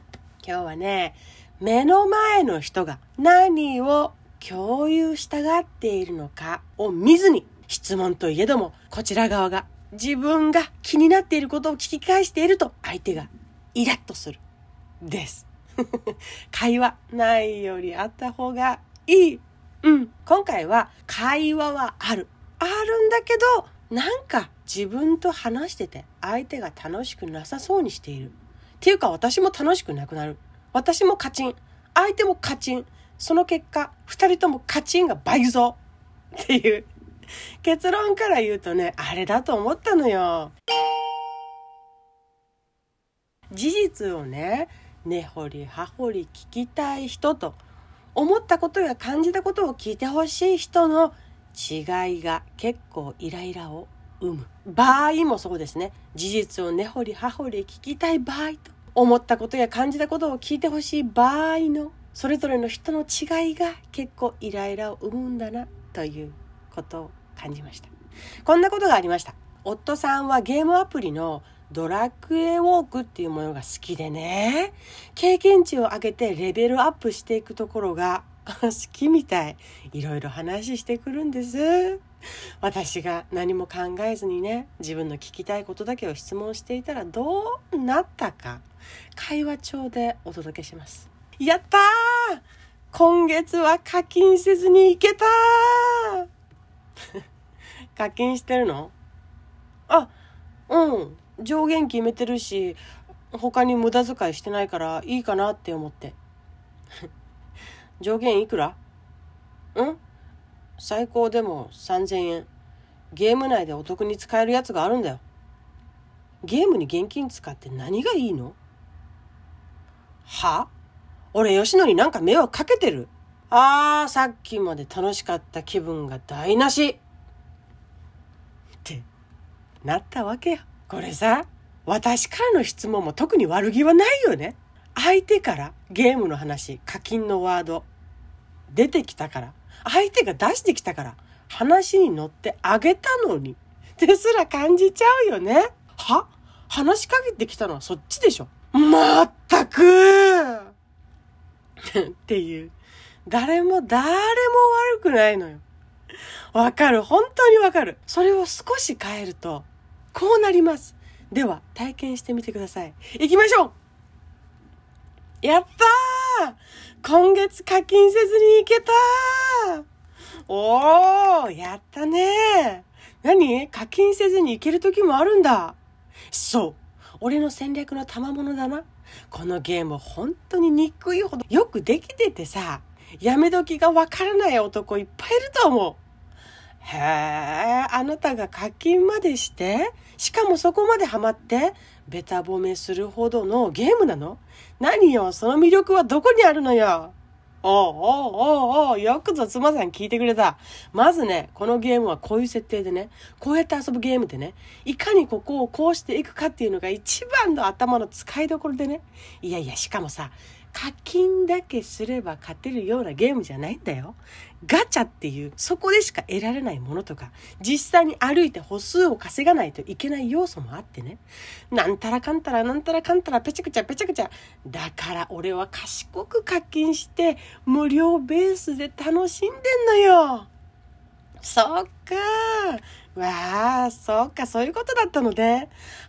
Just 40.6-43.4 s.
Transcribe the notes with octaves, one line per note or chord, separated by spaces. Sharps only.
A#4 G5 A#5 G7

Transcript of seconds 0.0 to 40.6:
今日はね、目の前の人が何を共有したがっているのかを見ずに質問といえどもこちら側が自分が気になっていることを聞き返していると相手がイラッとする。です。会話ないよりあった方がいい。うん。今回は会話はある。あるんだけど、なんか自分と話してて相手が楽しくなさそうにしている。っていうか私も楽しくなくなる。私もカチン。相手もカチン。その結果、二人ともカチンが倍増。っていう結論から言うとね、あれだと思ったのよ。